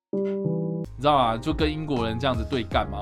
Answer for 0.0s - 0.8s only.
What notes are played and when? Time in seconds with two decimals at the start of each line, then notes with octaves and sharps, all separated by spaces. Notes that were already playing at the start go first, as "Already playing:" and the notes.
0.13 G3
0.44 E3